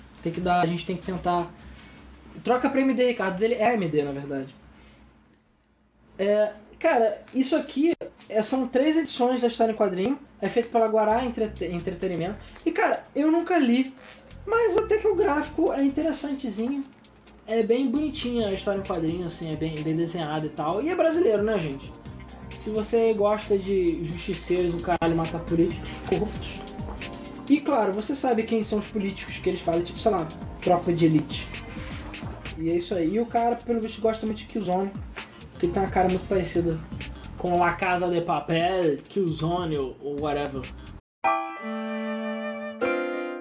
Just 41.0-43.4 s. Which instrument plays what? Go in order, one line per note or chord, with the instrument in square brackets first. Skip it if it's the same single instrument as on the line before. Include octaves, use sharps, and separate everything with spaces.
[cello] E4 [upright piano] E5 G5 [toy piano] A5 D6
[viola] A3 [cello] D5
[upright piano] C4 D7 [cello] D4 D#5 [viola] F4 [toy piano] B4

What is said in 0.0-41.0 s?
Tem que dar, a gente tem que tentar. Troca pra AMD, Ricardo. Dele é AMD, na verdade. É, cara, isso aqui é, são três edições da história em quadrinho. É feito pela Guará Entretenimento. E cara, eu nunca li mas até que o gráfico é interessantezinho. É bem bonitinha a história em quadrinho, assim, é bem, bem desenhada e tal. E é brasileiro, né, gente? Se você gosta de justiceiros, do caralho, matar políticos corruptos. E claro, você sabe quem são os políticos que eles falam, tipo, sei lá, tropa de elite. E é isso aí. E o cara, pelo visto, gosta muito de Killzone. Ele tem uma cara muito parecida com La Casa de Papel, Killzone ou, ou whatever.